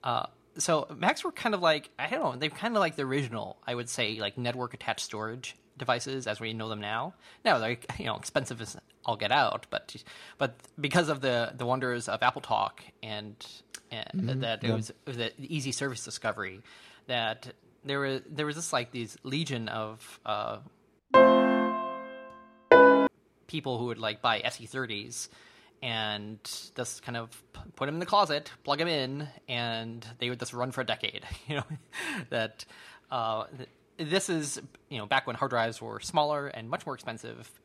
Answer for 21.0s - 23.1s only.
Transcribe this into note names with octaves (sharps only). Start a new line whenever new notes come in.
F3 A3 C4 C5
E3 G#3 C#4 B4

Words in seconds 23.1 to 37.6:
people who would like buy SE30s and just kind of put them in the closet, plug them in, and they would just run for a decade. You know that uh, this is you know back when hard drives were smaller and much more expensive.